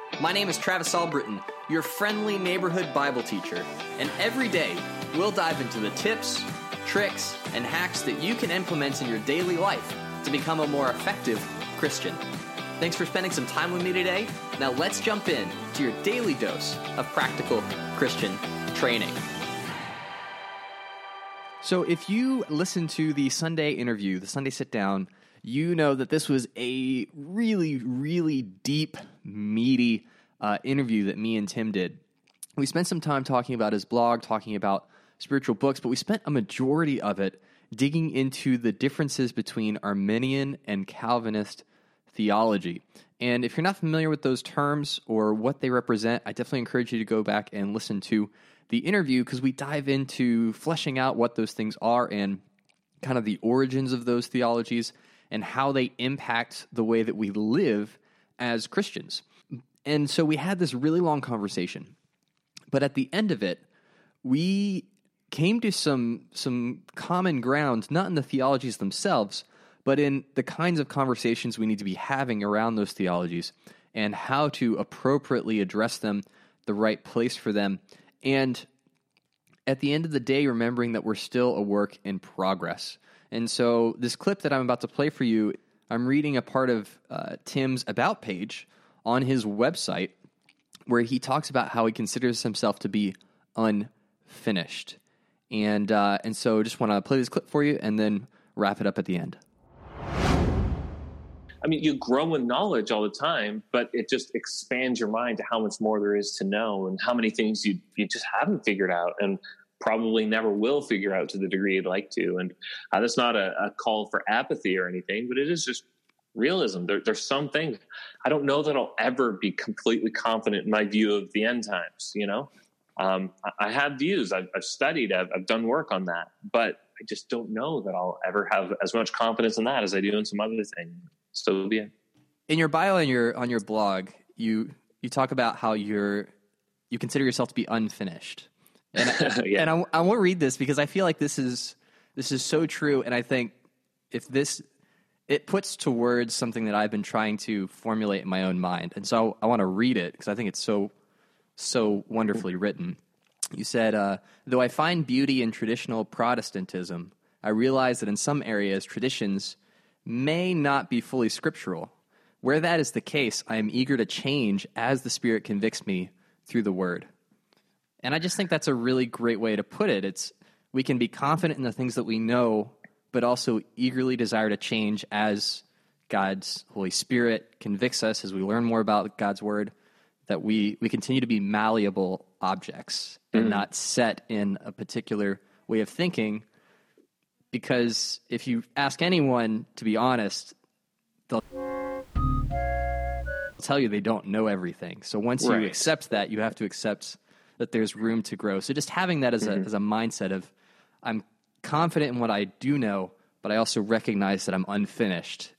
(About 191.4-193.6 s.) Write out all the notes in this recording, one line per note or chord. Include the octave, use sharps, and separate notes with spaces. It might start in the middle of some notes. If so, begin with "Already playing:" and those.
C#4 F#4 C5
D1 C3 D#6
B1 C#5 F5
C#5 D5 F#6